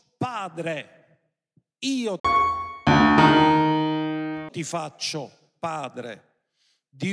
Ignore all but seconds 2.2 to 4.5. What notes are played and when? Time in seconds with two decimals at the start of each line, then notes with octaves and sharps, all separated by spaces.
2.25 C#6
2.87 D2
3.18 D#3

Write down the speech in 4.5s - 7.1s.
ti faccio padre di